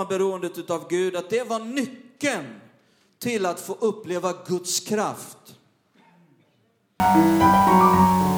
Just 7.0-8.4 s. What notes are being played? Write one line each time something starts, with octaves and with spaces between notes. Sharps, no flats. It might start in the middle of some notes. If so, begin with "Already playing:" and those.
Already playing: G2 F#5 A#5
E3
G2 G5 B5
G5 B5
F#3 A#5 C#6
B5 D6
F#2 A#5 C#6
D3